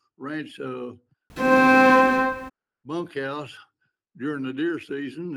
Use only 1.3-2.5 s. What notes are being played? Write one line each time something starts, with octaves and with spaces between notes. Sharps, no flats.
C4 C5